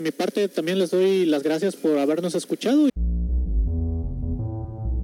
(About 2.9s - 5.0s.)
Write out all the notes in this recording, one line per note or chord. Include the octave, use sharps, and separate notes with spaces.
A#1
B1
G#1
E2
F1
E2
A2
A2
B1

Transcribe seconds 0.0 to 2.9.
mi parte también les doy las gracias por habernos escuchado